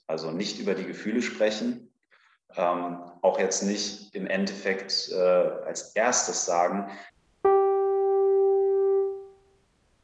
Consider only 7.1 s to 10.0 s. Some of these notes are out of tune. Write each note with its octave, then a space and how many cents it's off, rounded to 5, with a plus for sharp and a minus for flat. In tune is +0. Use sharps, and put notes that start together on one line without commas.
G4 -5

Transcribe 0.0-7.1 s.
Also nicht über die Gefühle sprechen, ähm, auch jetzt nicht im Endeffekt äh, als erstes sagen,